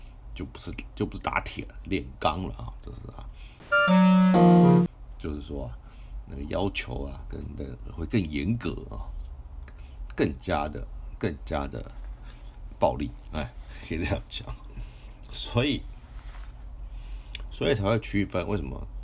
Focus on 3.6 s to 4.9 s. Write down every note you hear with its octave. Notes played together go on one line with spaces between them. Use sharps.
D5 F6
F#3 D5
D#2 F3
C#3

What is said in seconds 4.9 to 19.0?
就是说、啊、那个要求啊，跟那个会更严格啊，更加的更加的暴力，哎，可以这样讲。所以，所以才会区分为什么